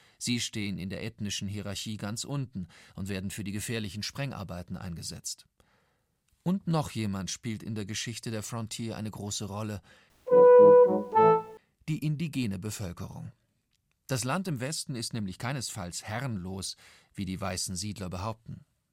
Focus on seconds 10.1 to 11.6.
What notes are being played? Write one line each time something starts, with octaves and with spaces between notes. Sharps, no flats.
E2 D3 F#3 B4
G#2 E3
G#2 F#3
A2 E3 A4